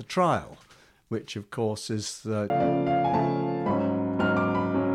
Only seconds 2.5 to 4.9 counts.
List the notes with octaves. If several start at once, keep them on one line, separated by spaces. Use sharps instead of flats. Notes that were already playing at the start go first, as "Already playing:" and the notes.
Already playing: C#3 F3 A3 D5 F5
C#3 F3 A3 D5
F5
G#5
C#3 F3 A3 A5
G#2 F#3 C#4 B5
G#2 F#3 C#4 F6
D6
B5
F#3 C#4